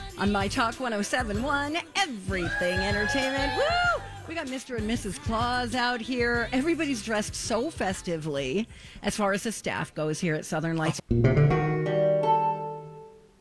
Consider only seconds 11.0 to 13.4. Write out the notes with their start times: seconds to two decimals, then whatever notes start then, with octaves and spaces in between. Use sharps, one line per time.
11.11 A#2
11.24 C3
11.36 D3
11.50 D#3 F#4
11.86 G3
12.23 A4